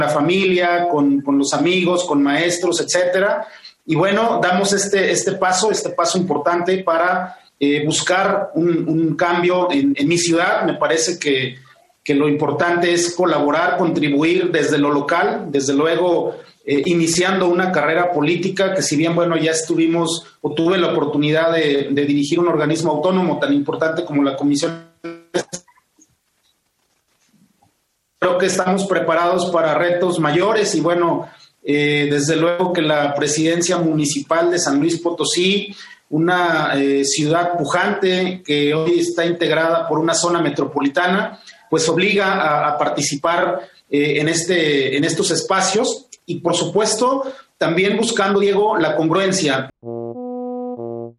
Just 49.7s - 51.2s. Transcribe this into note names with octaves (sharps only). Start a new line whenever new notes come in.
A#2
B3
A#2